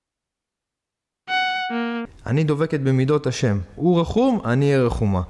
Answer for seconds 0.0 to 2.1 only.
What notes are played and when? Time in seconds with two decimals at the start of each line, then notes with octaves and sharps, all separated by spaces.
1.29 F#5
1.71 A#3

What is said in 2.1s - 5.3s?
אני דובקת במידות השם. הוא רחום, אני אהיה רחומה.